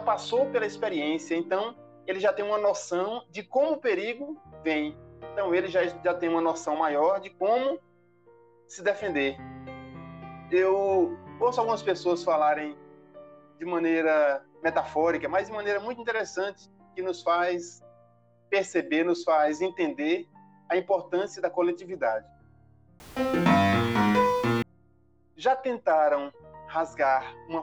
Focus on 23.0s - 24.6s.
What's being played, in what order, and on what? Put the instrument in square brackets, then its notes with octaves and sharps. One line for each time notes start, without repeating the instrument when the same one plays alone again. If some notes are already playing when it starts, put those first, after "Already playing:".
[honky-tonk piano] C4
F3
G2
A#2
G#2
B4
A#2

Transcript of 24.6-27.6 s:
Já tentaram rasgar uma